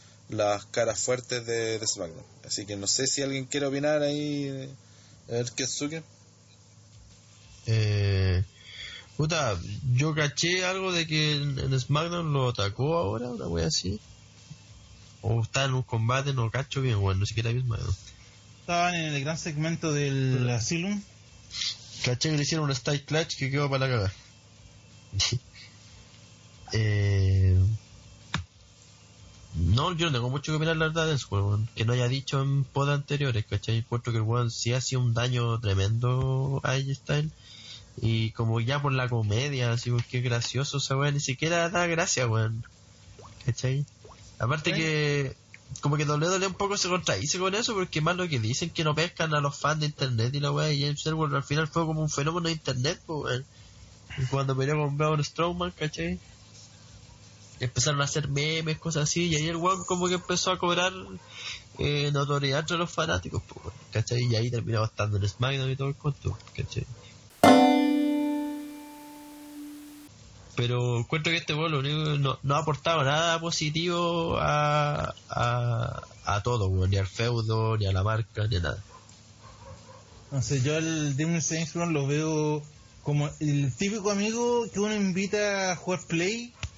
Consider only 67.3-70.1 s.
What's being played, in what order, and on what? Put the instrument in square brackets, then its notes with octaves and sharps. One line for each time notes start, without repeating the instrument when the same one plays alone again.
[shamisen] B3 C4 F5 [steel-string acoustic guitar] D4